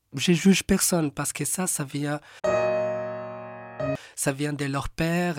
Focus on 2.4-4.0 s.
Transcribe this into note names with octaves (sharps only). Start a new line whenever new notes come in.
A#2 F#3 D#5
C#3 D#5